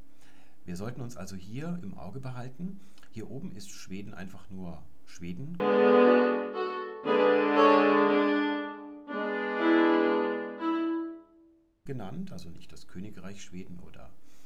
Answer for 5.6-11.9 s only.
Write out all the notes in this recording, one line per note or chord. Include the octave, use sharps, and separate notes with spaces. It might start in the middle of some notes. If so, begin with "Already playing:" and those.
Already playing: D3 G#3 B3
D4 F#4
F#4 A4
D3 G#3 D4 G#4 B4
A4 C#5
D4
G#3 B3 D4
E4
E4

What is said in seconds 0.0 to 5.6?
Wir sollten uns also hier im Auge behalten, hier oben ist Schweden einfach nur Schweden